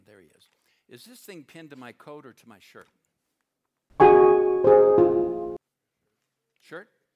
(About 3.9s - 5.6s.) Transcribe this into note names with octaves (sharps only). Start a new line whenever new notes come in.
F#4 G#4 G#5 C#6
G#4 C5
F4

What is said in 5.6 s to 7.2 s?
Shirt?